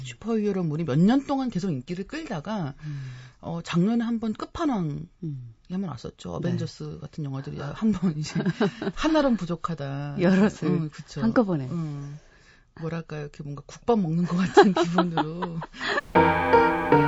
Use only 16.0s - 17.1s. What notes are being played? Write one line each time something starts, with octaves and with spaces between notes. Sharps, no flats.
F2 E3 A#4
A#4
D3 A#4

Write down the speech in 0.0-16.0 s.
슈퍼히어로 물이 몇년 동안 계속 인기를 끌다가 음. 어, 작년에 한번 끝판왕 음. 한번 왔었죠. 어벤져스 네. 같은 영화들이 한번 이제 하나는 부족하다. 여럿을 응, 그쵸. 한꺼번에. 응. 뭐랄까요, 이렇게 뭔가 국밥 먹는 것 같은 기분으로